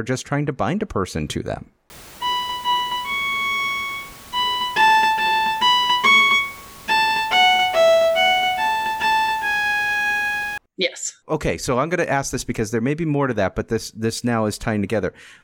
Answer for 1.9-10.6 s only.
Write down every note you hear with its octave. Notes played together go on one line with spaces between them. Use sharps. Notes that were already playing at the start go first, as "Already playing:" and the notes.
B5
B5
C#6
B5
A5
A5
B5
C#6
A5
F#5
E5
F#5
A5
A5
G#5